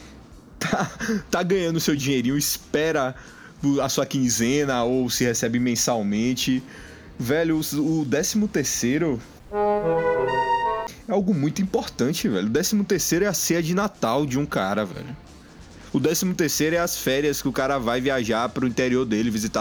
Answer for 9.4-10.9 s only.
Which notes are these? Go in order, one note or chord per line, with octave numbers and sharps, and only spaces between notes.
G#3
E3
B4
C3
A#5
A3